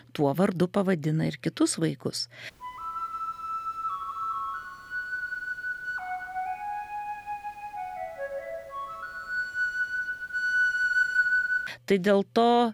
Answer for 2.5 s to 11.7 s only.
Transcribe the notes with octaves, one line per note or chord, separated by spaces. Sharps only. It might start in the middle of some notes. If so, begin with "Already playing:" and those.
B5
E6
E6
E6
C#6
C#6
E6
C#6
F#6
F#6
F#5
F#5
G#5
F#5
E5
C#5
C#5
E5
C#6
E6
F#6
F#6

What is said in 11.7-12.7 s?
Tai dėl to